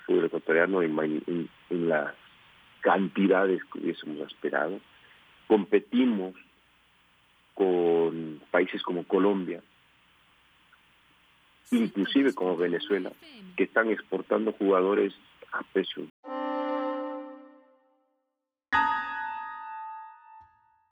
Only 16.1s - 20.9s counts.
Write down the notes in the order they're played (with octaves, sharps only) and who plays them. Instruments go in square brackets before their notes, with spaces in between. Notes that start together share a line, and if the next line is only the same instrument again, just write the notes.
[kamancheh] C4 D4
[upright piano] A5 A#5 D#6 F#6 G#6 A#6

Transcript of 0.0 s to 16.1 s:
fútbol ecuatoriano en, las cantidades que hubiésemos esperado. Competimos con países como Colombia, inclusive como Venezuela, que están exportando jugadores a precios